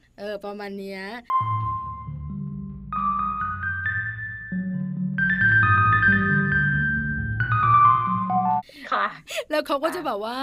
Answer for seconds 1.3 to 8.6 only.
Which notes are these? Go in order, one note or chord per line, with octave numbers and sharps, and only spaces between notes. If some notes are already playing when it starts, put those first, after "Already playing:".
Already playing: C6
A2
D2
D2
D3
G3
A#1
A#1
D#6
G3 D6
A#1 D#6
F#2 F#6
F#2 G6
A2 A6
A#1
A#1
F#3
D3
F#3
A1 G6
A6
A2 G6
G6
G2 D#6
D#6
A1
A6
G6
G3 A6
D3
D2 G6
D2
A#1
A2
A#2 F#6
D#6
A#2 D6
D6
A#2 C6
F#3
G3 F#5
A5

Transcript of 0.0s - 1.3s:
เออ ประมาณเนี้ย